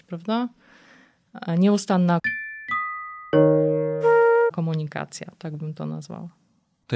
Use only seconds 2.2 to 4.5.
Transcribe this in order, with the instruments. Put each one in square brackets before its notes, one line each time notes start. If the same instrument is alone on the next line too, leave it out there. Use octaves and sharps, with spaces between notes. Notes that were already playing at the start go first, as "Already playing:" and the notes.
[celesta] A6 D7
D#6 B6
[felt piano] D#3 [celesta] C#5
[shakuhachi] A#4